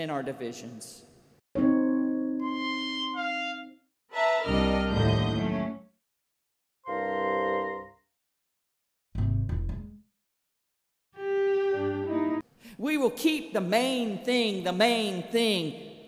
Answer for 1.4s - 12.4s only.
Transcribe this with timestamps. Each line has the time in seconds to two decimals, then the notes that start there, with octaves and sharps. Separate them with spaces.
1.55 C4 D#4 C#5
2.42 C6
3.16 F5
4.12 B4 E5 A5 A#5
4.44 C2 G3 D4 A#4 D#5 F6
4.90 D#2 A2 D3 F3 D#5 G6
5.35 F#3 A3 C#4
6.86 C2 G2 C5 F5 A#5 C6
9.15 G#1 C3
9.49 E1
9.69 G#3
11.16 G4
11.72 G2 D4
12.06 A#3 D#4 E4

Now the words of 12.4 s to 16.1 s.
We will keep the main thing, the main thing,